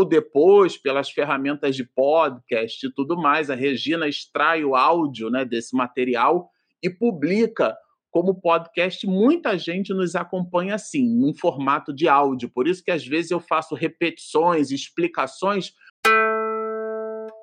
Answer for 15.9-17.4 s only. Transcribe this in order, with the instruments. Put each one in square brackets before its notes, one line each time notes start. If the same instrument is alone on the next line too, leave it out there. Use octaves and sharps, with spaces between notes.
[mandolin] A3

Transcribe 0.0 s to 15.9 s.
depois pelas ferramentas de podcast e tudo mais. A Regina extrai o áudio, né, desse material e publica como podcast, muita gente nos acompanha assim, num formato de áudio. Por isso que às vezes eu faço repetições, explicações,